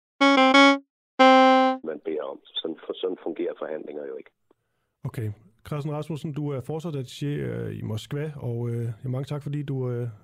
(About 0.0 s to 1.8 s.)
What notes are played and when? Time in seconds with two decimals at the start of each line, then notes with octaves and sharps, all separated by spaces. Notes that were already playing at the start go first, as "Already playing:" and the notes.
0.21 C#4
0.37 C4
0.54 C#4
1.20 C4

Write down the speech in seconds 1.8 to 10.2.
man beder om. Sådan, for sådan fungerer forhandlinger jo ikke. Okay. Christian Rasmussen, du er fortsat attaché øh, i Moskva, og øh, mange tak, fordi du, øh,